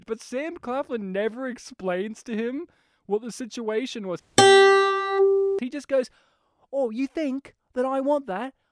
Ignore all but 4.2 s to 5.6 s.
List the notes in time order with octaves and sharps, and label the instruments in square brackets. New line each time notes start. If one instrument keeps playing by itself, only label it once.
[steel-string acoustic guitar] G4